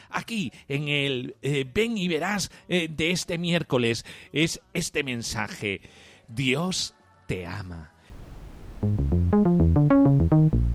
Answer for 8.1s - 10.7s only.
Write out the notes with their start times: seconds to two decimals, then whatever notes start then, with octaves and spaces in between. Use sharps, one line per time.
8.83 G#2
8.99 C#2
9.12 F2
9.33 G#3
9.45 F3
9.60 E2
9.76 D3
9.90 C#4
10.05 C#3
10.20 E2
10.32 D#3
10.53 A#1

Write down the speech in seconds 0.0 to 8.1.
aquí en el eh, Ven y verás eh, de este miércoles. Es este mensaje. Dios te ama